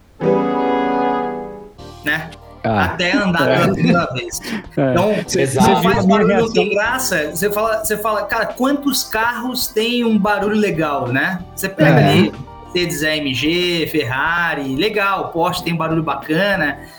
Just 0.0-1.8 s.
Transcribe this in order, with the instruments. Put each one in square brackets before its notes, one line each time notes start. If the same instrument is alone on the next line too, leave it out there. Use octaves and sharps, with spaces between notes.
[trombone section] G2 G#4 [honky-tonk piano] E3 G3 B4 [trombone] B3 [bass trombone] C#4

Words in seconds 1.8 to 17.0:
né? Ah. Até andar é. pela primeira vez. É. Então, você faz barulho, não tem graça. Você fala, você fala, cara, quantos carros tem um barulho legal, né? Você pega é. ali Mercedes AMG, Ferrari, legal, Porsche tem um barulho bacana.